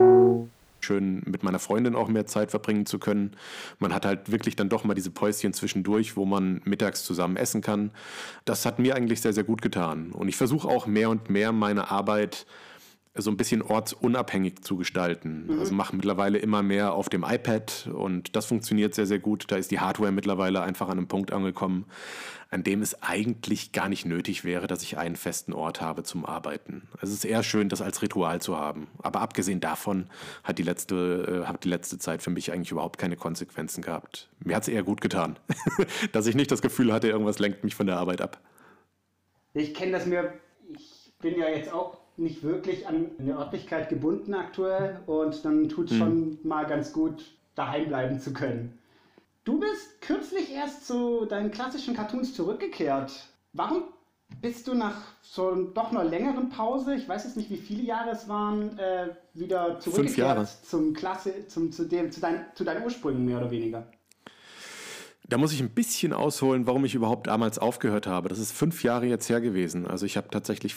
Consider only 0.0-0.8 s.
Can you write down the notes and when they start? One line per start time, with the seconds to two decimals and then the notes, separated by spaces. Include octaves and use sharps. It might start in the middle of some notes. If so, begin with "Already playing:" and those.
Already playing: A#2 F#4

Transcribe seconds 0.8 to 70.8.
schön, mit meiner Freundin auch mehr Zeit verbringen zu können. Man hat halt wirklich dann doch mal diese Päuschen zwischendurch, wo man mittags zusammen essen kann. Das hat mir eigentlich sehr, sehr gut getan. Und ich versuche auch mehr und mehr meine Arbeit so ein bisschen ortsunabhängig zu gestalten. Mhm. Also mache mittlerweile immer mehr auf dem iPad und das funktioniert sehr, sehr gut. Da ist die Hardware mittlerweile einfach an einem Punkt angekommen, an dem es eigentlich gar nicht nötig wäre, dass ich einen festen Ort habe zum Arbeiten. Es ist eher schön, das als Ritual zu haben. Aber abgesehen davon hat die letzte, äh, hat die letzte Zeit für mich eigentlich überhaupt keine Konsequenzen gehabt. Mir hat es eher gut getan, dass ich nicht das Gefühl hatte, irgendwas lenkt mich von der Arbeit ab. Ich kenne das mir, ich bin ja jetzt auch nicht wirklich an eine Örtlichkeit gebunden aktuell und dann tut es mhm. schon mal ganz gut, daheim bleiben zu können. Du bist kürzlich erst zu deinen klassischen Cartoons zurückgekehrt. Warum bist du nach so doch einer längeren Pause, ich weiß jetzt nicht, wie viele Jahre es waren, äh, wieder zurückgekehrt zum Klasse, zum, zu, dem, zu, dein, zu deinen Ursprüngen mehr oder weniger? Da muss ich ein bisschen ausholen, warum ich überhaupt damals aufgehört habe. Das ist fünf Jahre jetzt her gewesen. Also ich habe tatsächlich